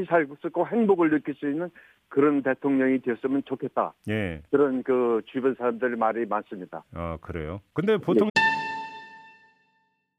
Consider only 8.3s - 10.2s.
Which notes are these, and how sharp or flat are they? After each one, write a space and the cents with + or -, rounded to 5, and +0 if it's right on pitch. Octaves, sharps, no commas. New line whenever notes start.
A5 +25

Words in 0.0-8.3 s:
살고 있고 행복을 느낄 수 있는 그런 대통령이 되었으면 좋겠다. 예. 그런 그 주변 사람들 말이 많습니다. 아 그래요. 근데 보통